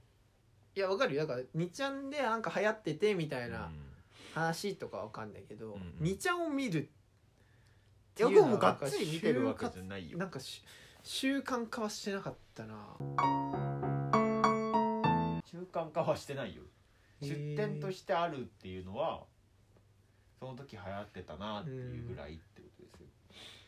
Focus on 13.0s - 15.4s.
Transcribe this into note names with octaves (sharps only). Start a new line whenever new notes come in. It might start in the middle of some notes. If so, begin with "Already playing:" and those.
Already playing: C#2
C#6
C#3 A#5
C#2
C#2
A3 C#6
A3 C#6
A3 A#5
E2 A5